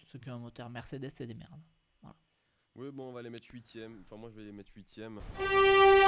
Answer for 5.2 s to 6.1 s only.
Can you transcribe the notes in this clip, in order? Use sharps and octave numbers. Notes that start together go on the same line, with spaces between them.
G4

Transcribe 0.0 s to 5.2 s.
Ceux qui ont un moteur Mercedes, c'est des merdes. Oui, bon, on va les mettre 8 Enfin, moi je vais les mettre 8